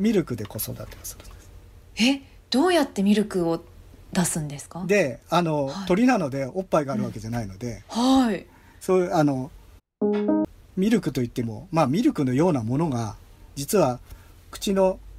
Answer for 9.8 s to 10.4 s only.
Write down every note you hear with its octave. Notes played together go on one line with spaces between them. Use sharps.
G#3
D#4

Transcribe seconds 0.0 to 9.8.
ミルクで子育てをするえ？どうやってミルクを出すんですか？であの、はい、鳥なのでおっぱいがあるわけじゃないので、うん、はい。そういうあの